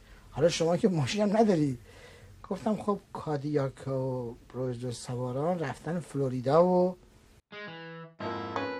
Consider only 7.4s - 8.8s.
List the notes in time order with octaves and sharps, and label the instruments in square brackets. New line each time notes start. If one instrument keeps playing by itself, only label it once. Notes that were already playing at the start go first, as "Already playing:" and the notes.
[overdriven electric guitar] G#3
E3
[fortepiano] F2 F3 A#3 [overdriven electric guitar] G#2 [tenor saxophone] E4
[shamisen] C#4 [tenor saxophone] B4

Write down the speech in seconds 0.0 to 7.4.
حالا شما که ماشین ندارید گفتم خب کادیاک و رویز رویز سواران رفتن فلوریدا و